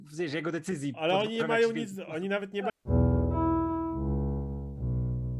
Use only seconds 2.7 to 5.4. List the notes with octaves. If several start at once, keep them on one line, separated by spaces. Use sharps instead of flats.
B1 E2
E4
C#2
B1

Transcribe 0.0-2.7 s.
wiesz, jego decyzji. Ale oni nie mają więc- nic, oni nawet nie Tak.